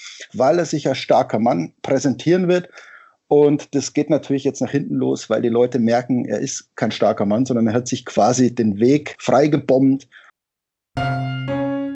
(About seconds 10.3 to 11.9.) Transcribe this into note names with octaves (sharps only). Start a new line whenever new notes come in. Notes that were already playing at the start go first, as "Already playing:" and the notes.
C3 F5
C#4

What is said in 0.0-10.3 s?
weil er sich als starker Mann präsentieren wird, und das geht natürlich jetzt nach hinten los, weil die Leute merken, er ist kein starker Mann, sondern er hat sich quasi den Weg freigebombt,